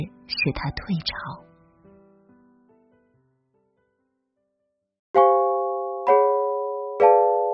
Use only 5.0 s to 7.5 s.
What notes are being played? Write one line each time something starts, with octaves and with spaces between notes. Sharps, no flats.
G4 C5 F5 G#5 C#6
G#4 C#5 F#5 B5
G#4 B4 D5 F5 A5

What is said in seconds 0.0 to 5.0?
使它退潮。